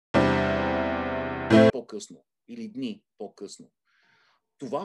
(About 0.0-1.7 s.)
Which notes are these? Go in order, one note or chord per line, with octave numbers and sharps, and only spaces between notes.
E2 C3 G3 D4 C5
A2 A3 C4